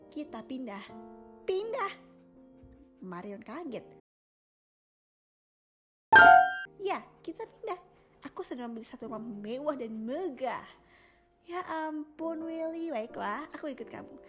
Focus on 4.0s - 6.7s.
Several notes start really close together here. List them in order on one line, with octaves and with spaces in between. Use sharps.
A5 G6 F6 F5 F#5